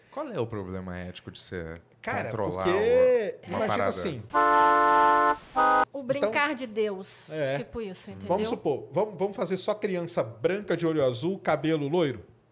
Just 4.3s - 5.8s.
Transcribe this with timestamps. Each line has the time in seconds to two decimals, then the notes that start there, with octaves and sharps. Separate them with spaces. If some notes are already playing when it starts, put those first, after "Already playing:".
4.33 D4 F4 A4
5.56 C4 D#4 G#4 B4